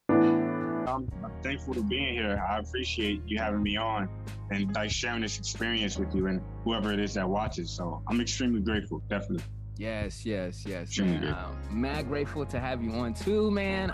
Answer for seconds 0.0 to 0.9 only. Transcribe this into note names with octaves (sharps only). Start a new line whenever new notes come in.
A2 E3 B3 D4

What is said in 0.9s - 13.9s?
I'm, I'm thankful to being here. I appreciate you having me on and like sharing this experience with you and whoever it is that watches. So I'm extremely grateful, definitely. Yes, yes, yes. Man. Uh, mad grateful to have you on too, man.